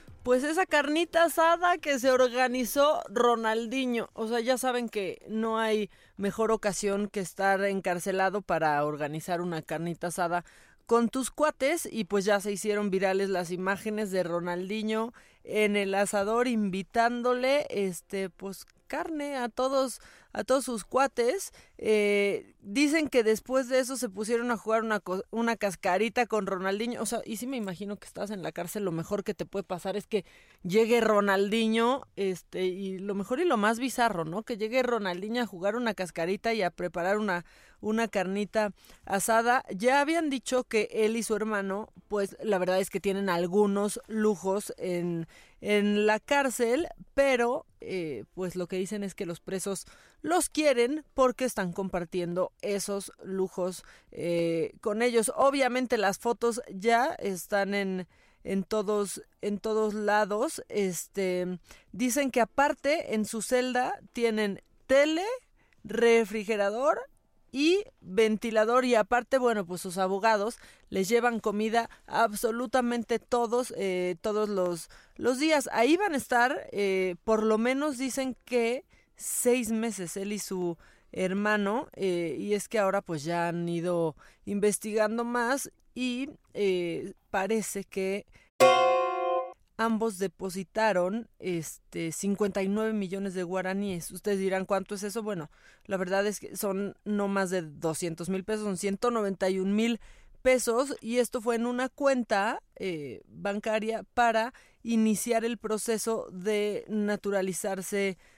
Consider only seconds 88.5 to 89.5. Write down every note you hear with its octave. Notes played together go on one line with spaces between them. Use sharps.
F4 F#4 C5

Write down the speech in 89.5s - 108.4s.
ambos depositaron este 59 millones de guaraníes. Ustedes dirán cuánto es eso. Bueno, la verdad es que son no más de 200 mil pesos, son 191 mil pesos y esto fue en una cuenta eh, bancaria para iniciar el proceso de naturalizarse